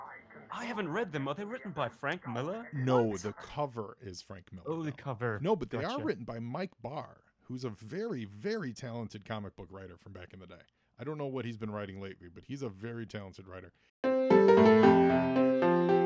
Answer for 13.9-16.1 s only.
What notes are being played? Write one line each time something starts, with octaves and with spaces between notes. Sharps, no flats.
C4
G3 A4
A#4
A2
A4
F2 G4
C3
C4
F3
G4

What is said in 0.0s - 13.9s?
I haven't read them. Are they written by Frank Miller? No, What? the cover is Frank Miller. oh, the though. cover. No, but they are written by Mike Barr, who's a very, very talented comic book writer from back in the day. I don't know what he's been writing lately, but he's a very talented writer.